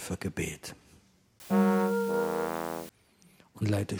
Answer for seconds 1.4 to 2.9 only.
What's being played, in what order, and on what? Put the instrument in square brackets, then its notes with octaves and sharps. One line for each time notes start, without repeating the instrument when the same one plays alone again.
[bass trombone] F#3 [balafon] G3 [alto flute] A#4
[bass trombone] E2